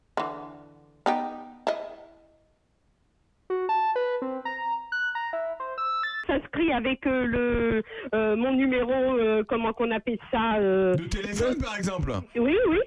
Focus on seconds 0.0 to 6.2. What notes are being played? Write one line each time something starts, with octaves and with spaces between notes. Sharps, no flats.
D3 E3
B3 D#4 G4
E4 D#5
F#4
A5
B4
C4
A#5
F#6
A#5
E4
C5
E6
A6